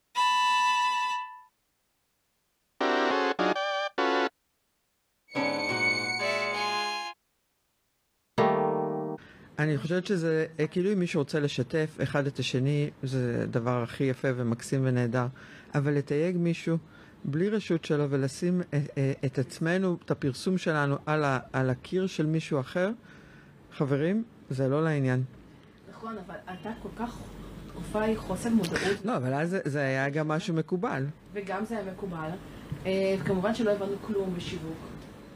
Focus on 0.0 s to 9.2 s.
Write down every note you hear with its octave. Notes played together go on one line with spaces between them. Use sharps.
A5 B5
C4 D4 E4 F#4 G4 A#4
C#4 F#4 G#4 A4 C5
F#3 D4 D#4 F4 G#4
D5 G5
C#4 F4 F#4 A4 B4
G#2 D3 B3 C#4 C#7
A#2 F#4 F#5
G#3 D5 E5
F4 G#5
D#3 G3 A3 A#3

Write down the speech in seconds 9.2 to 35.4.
אני חושבת שזה, אה, כאילו אם מישהו רוצה לשתף אחד את השני, זה הדבר הכי יפה ומקסים ונהדר. אבל לתייג מישהו בלי רשות שלו ולשים אה, אה, את עצמנו, את הפרסום שלנו על, ה, על הקיר של מישהו אחר, חברים, זה לא לעניין. נכון, אבל אתה כל כך, תקופה היא חוסר מודעות, לא, אבל אז זה- זה היה גם משהו מקובל. וגם זה היה מקובל. כמובן שלא הבנו כלום בשיווק,